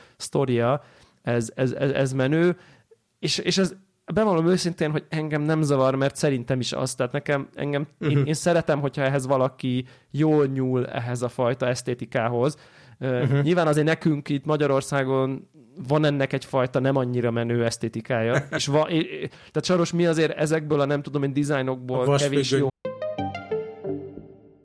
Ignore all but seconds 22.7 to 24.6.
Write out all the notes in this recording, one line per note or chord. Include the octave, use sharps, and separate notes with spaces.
A1 C5
D#5
G2 D3 G3 G5
F5
A1 A4
G2 D3 G3
A1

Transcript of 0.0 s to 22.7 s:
sztoria, ez, ez, ez, ez menő, és, és ez, bevallom őszintén, hogy engem nem zavar, mert szerintem is az, tehát nekem, engem, uh-huh. én, mhm. én szeretem, hogyha ehhez valaki jól nyúl ehhez a fajta esztétikához. Uh-huh. Nyilván azért nekünk itt Magyarországon van ennek egyfajta nem annyira menő esztétikája. és va, tehát Saros, mi azért ezekből a nem tudom én dizájnokból a kevés jó.